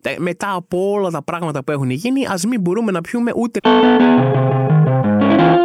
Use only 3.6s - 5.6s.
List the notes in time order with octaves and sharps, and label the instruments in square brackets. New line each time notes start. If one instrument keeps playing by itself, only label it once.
[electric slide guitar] B3 A4
B3
B3 G#4
C3
C3
C3
D#3
C3
G#2
C#4
E4
E3 F4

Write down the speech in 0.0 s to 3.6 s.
Ε, μετά από όλα τα πράγματα που έχουν γίνει, ας μην μπορούμε να πιούμε ούτε